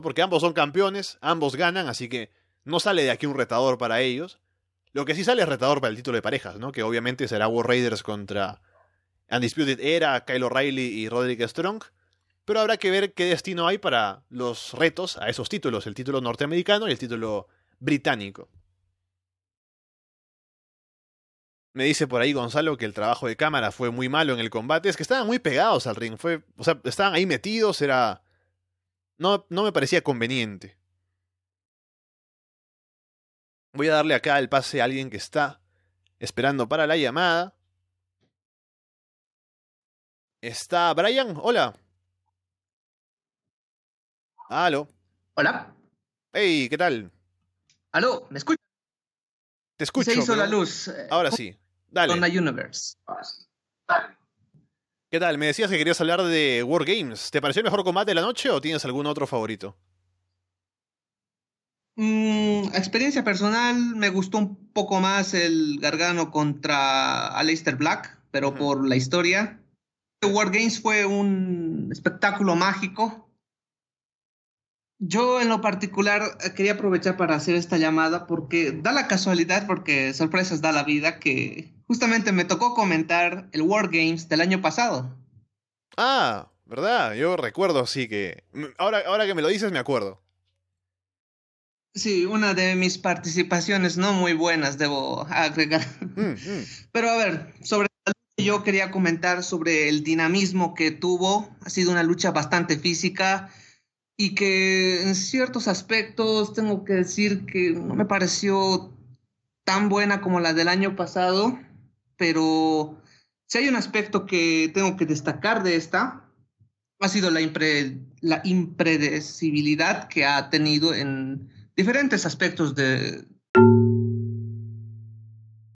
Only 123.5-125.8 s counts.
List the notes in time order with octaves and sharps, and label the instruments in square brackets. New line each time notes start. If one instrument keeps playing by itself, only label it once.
[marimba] A2 A#3 F#4